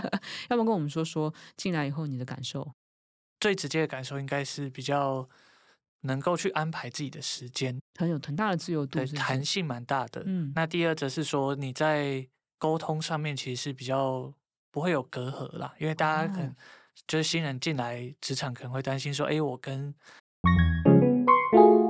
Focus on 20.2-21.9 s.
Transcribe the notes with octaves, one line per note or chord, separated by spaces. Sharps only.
F2 C#6 A#6
E2 G#6
C#3 F3 G3 G#3 C#4
B3
B4 C6 C#6
A3 F4 F#4 G#4